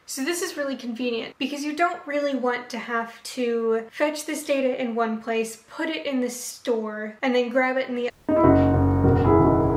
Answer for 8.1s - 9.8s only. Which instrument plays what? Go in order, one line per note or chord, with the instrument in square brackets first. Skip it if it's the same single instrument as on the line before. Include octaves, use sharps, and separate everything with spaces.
[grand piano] D#4
E4
F#1 D#4 F#4
F#1
E1 F#4 A#4
E4 G#4
D#3
D#4 F#4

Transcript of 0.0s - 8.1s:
So this is really convenient because you don't really want to have to fetch this data in one place, put it in the store, and then grab it in the